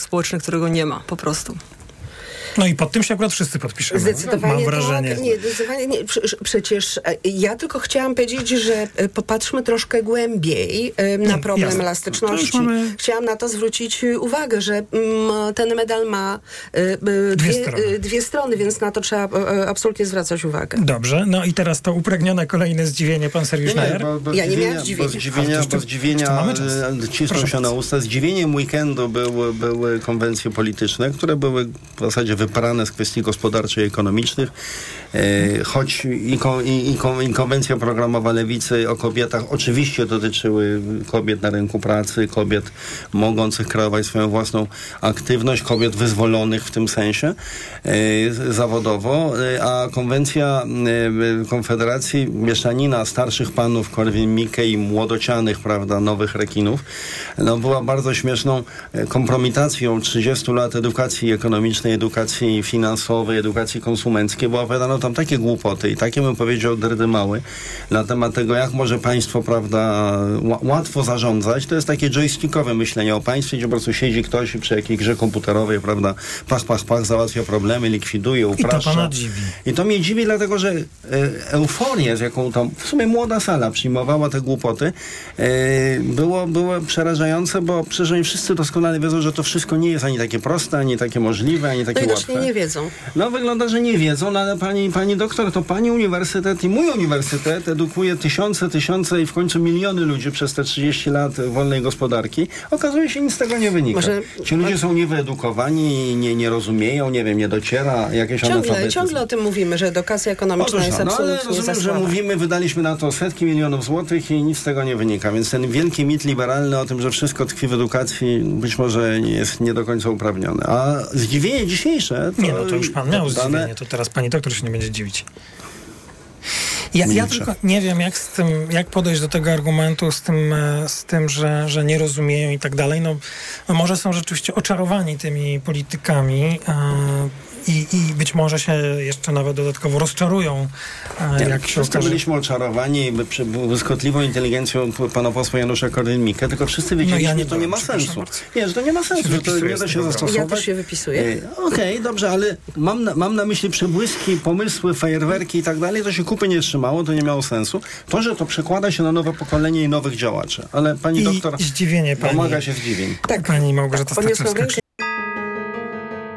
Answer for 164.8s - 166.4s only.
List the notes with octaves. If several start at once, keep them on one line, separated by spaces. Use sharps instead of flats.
A3 A#5 D#6 G#6 B6 D#7
G#3
G#3
A3
A#3
A3
A3